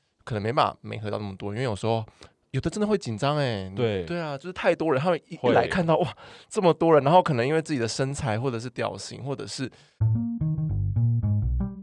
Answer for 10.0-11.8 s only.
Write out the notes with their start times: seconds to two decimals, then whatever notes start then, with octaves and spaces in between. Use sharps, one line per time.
10.01 A2
10.15 A#3
10.41 D#3
10.58 D#3
10.69 G1
10.96 A#2
11.23 G#2
11.42 B1
11.60 G3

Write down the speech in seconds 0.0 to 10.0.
可能没办法没合到那么多，因为有时候。有的真的会紧张哎，对对啊，就是太多人，他们一来看到哇这么多人，然后可能因为自己的身材或者是调型，或者是